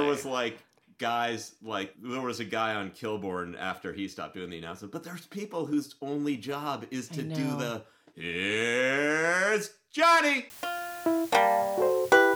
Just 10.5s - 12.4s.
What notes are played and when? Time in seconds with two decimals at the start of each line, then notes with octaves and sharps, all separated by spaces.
10.63 F4
11.06 E4
11.32 G3 A#3 F5 A5
11.78 F#4 A4 C5
12.12 E4 G4 B4